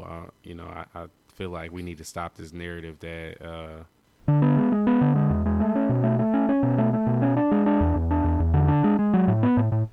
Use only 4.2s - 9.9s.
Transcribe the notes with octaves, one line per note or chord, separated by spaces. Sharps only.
D3
B3
G#3
G#3
B3
D3
G#3
E2
G#3
A3
C#4
B2
A3
A3
C#4
C#4
B2
A3
A3
B2
C#4
D4
G#3
D4
E2
E2
D4
E2
E2
D3
D4
G#3
G#3
F#3
A2
B3
A2
A2